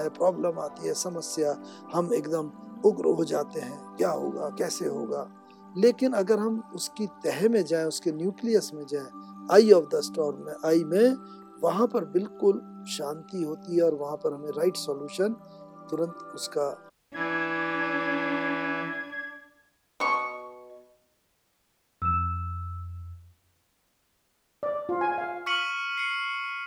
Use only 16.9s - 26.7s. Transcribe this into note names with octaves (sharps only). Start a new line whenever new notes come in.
E3 D4 G#6
B2 C#6
F2 E6 E7
D5
F4
G#5
F5
C#6 F6 B6 C#7 D#7 F#7
C7 C#7